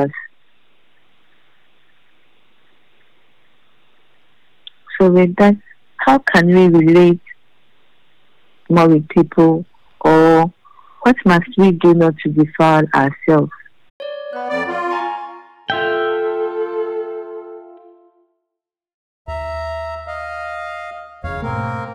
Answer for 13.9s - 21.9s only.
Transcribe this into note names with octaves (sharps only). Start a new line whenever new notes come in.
C#5 D5
B3 B5 F#6
F2 D5
F4
G#5 A#5 C#6
F4 A4 E5 G5
D#2 E5 A#5
D#5 F5
E1 E2 C#3 C#5 F5
G#2 B2 A3 A#3 C4 A#4